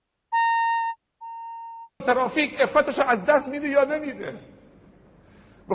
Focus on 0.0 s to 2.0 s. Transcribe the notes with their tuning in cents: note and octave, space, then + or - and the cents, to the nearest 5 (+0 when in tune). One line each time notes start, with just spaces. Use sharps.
A#5 -20
A#5 -25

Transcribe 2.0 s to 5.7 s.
ترافیک افتش از دست میده یا نمیده. به